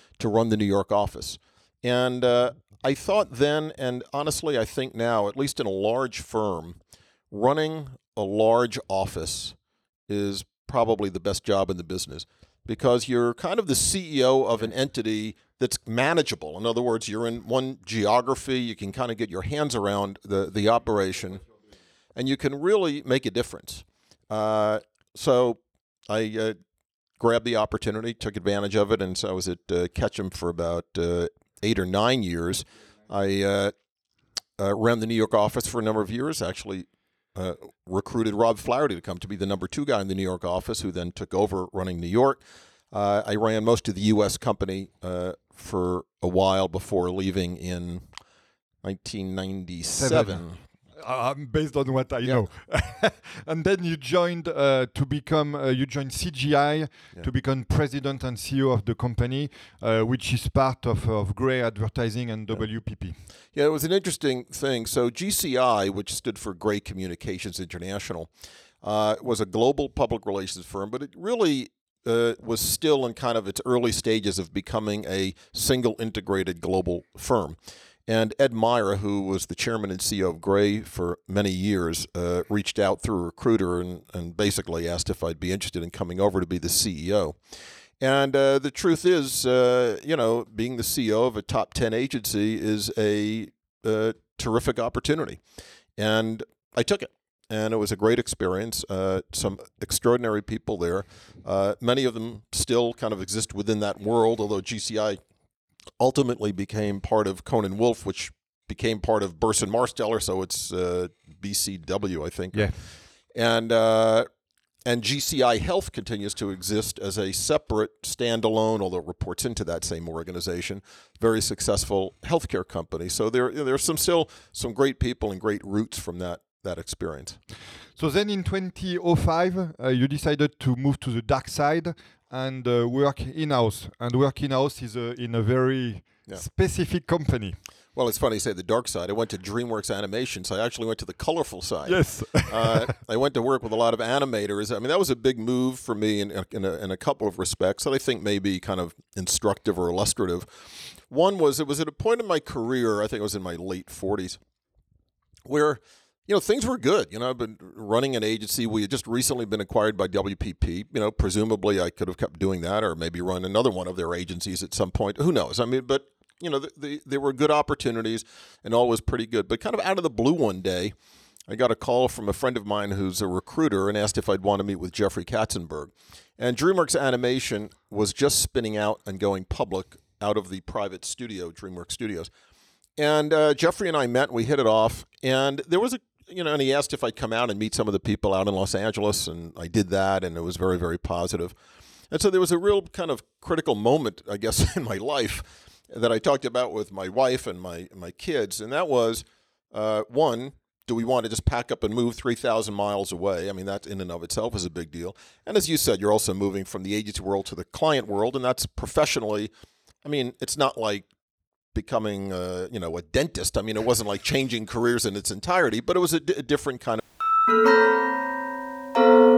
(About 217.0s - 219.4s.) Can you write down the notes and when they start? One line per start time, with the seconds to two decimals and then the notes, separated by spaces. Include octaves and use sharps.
217.20 E6
217.48 A#3 A4 F6
217.64 C4 C#5 A#5 B5 G6 A#6
218.95 B3 C4 A4 C5 F5 A#5